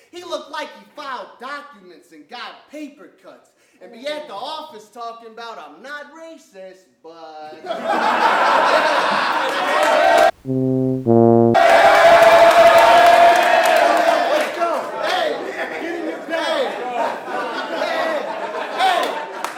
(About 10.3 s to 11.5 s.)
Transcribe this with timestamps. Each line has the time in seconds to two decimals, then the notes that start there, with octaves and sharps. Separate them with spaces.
10.47 C3
11.06 A#2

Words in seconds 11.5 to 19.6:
Let's go. Hey, get in your bag. Hey, hey,